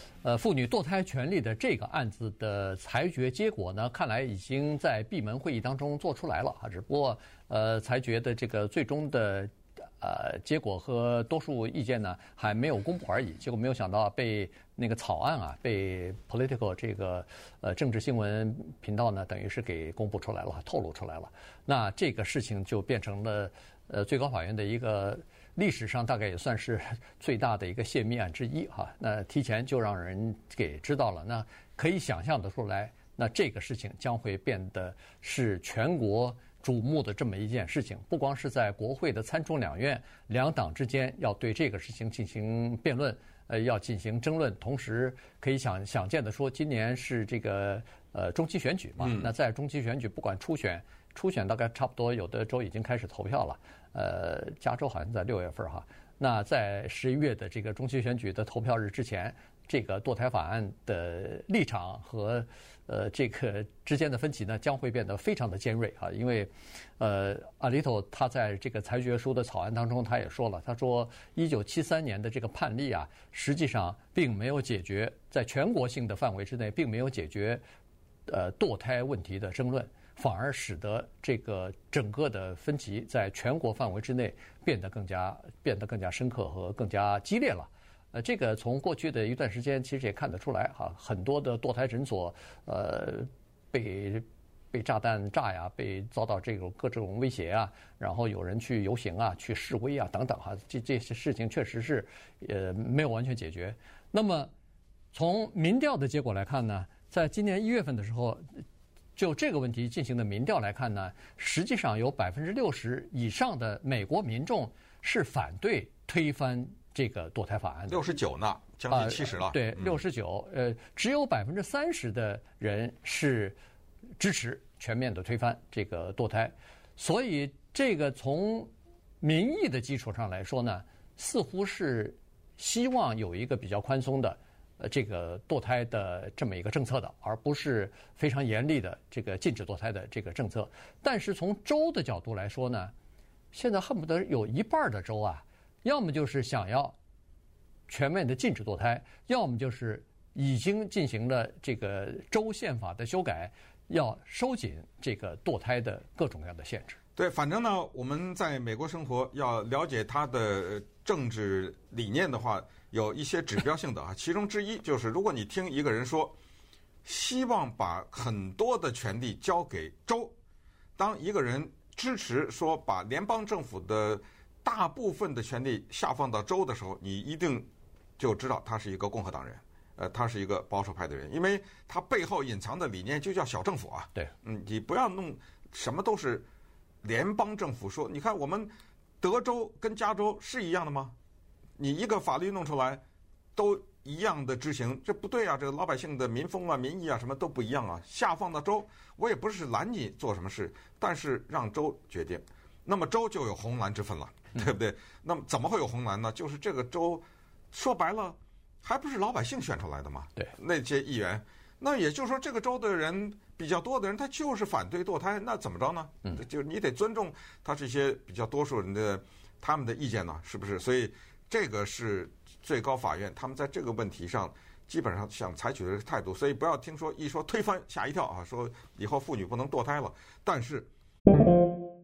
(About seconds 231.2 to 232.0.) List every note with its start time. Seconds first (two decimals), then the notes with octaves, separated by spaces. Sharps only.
231.27 G3
231.33 D3
231.40 A3
231.47 F3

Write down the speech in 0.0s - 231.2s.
呃妇女堕胎权利的这个案子的裁决结果呢，看来已经在闭门会议当中做出来了啊，只不过呃裁决的这个最终的。呃，结果和多数意见呢还没有公布而已。结果没有想到被那个草案啊，被 Political 这个 呃政治新闻频道呢，等于是给公布出来了，透露出来了。那这个事情就变成了呃最高法院的一个历史上大概也算是最大的一个泄密案之一哈。那提前就让人给知道了，那可以想象得出来，那这个事情将会变得是全国。瞩目的这么一件事情，不光是在国会的参众两院两党之间要对这个事情进行辩论，呃，要进行争论，同时可以想想见的说，今年是这个呃中期选举嘛，那在中期选举，不管初选，初选大概差不多有的州已经开始投票了，呃，加州好像在六月份哈，那在十一月的这个中期选举的投票日之前。这个堕胎法案的立场和呃这个之间的分歧呢，将会变得非常的尖锐啊！因为呃，阿里头他在这个裁决书的草案当中，他也说了，他说一九七三年的这个判例啊，实际上并没有解决在全国性的范围之内，并没有解决呃堕胎问题的争论，反而使得这个整个的分歧在全国范围之内变得更加变得更加深刻和更加激烈了。呃，这个从过去的一段时间，其实也看得出来哈，很多的堕胎诊所，呃，被被炸弹炸呀，被遭到这种各种威胁啊，然后有人去游行啊，去示威啊，等等哈，这这些事情确实是呃没有完全解决。那么从民调的结果来看呢，在今年一月份的时候，就这个问题进行的民调来看呢，实际上有百分之六十以上的美国民众是反对推翻。这个堕胎法案的六十九呢，将近七十了。对，六十九，呃，只有百分之三十的人是支持全面的推翻这个堕胎，所以这个从民意的基础上来说呢，似乎是希望有一个比较宽松的这个堕胎的这么一个政策的，而不是非常严厉的这个禁止堕胎的这个政策。但是从州的角度来说呢，现在恨不得有一半的州啊。要么就是想要全面的禁止堕胎，要么就是已经进行了这个州宪法的修改，要收紧这个堕胎的各种各样的限制。对，反正呢，我们在美国生活，要了解他的政治理念的话，有一些指标性的啊。其中之一就是，如果你听一个人说，希望把很多的权利交给州，当一个人支持说把联邦政府的大部分的权利下放到州的时候，你一定就知道他是一个共和党人，呃，他是一个保守派的人，因为他背后隐藏的理念就叫小政府啊。对，嗯，你不要弄什么都是联邦政府说。你看，我们德州跟加州是一样的吗？你一个法律弄出来都一样的执行，这不对啊！这个老百姓的民风啊、民意啊，什么都不一样啊。下放到州，我也不是拦你做什么事，但是让州决定。那么州就有红蓝之分了，对不对？那么怎么会有红蓝呢？就是这个州说白了，还不是老百姓选出来的嘛？对，那些议员，那也就是说，这个州的人比较多的人，他就是反对堕胎，那怎么着呢？嗯，就是你得尊重他这些比较多数人的他们的意见呢，是不是？所以这个是最高法院他们在这个问题上基本上想采取的态度。所以不要听说一说推翻吓一跳啊，说以后妇女不能堕胎了，但是